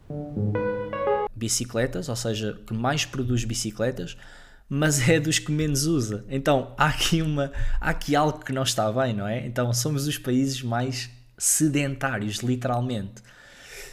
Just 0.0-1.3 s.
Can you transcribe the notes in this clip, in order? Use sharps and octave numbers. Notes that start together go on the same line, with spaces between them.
D3
G#2
B4
C#5
G#4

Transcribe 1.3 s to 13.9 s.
bicicletas, ou seja, que mais produz bicicletas, mas é dos que menos usa. Então há aqui, uma, há aqui algo que não está bem, não é? Então somos os países mais sedentários, literalmente.